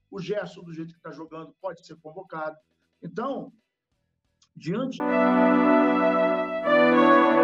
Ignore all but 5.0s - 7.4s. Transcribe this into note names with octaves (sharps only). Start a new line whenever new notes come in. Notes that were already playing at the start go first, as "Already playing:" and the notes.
Already playing: F#3 B3 D4
E5
E5
E3 B3 D4 D5
C#5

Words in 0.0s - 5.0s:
o Gerson, do jeito que está jogando, pode ser convocado. Então, diante